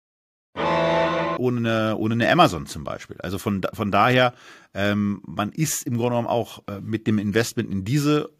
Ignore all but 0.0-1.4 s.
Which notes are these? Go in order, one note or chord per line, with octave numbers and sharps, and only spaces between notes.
E2 E3 F3 A3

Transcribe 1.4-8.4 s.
ohne eine, ohne eine Amazon zum Beispiel. Also von, von daher, ähm, man ist im Grunde genommen auch äh, mit dem Investment in diese